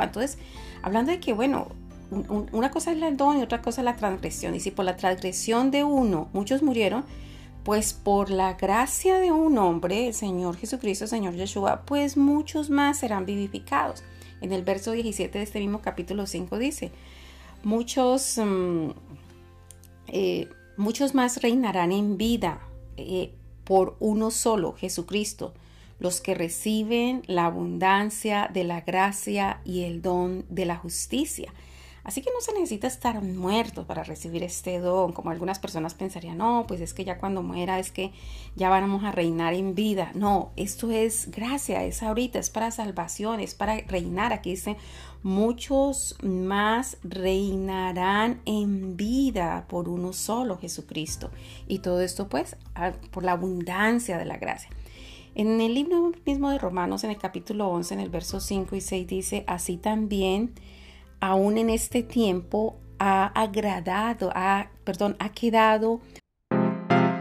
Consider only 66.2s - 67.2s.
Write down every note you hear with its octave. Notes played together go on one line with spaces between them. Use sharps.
C3 F3 G#3
C3 F3 G#3 F5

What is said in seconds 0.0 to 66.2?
Entonces, hablando de que, bueno, una cosa es el don y otra cosa es la transgresión. Y si por la transgresión de uno muchos murieron, pues por la gracia de un hombre, el Señor Jesucristo, el Señor Yeshua, pues muchos más serán vivificados. En el verso 17 de este mismo capítulo 5 dice, muchos, mm, eh, muchos más reinarán en vida eh, por uno solo, Jesucristo, los que reciben la abundancia de la gracia y el don de la justicia. Así que no se necesita estar muerto para recibir este don, como algunas personas pensarían, no, pues es que ya cuando muera es que ya vamos a reinar en vida. No, esto es gracia, es ahorita, es para salvación, es para reinar. Aquí dice, muchos más reinarán en vida por uno solo, Jesucristo. Y todo esto pues por la abundancia de la gracia. En el libro mismo de Romanos, en el capítulo 11, en el verso 5 y 6 dice, así también aún en este tiempo ha agradado, ha, perdón, ha quedado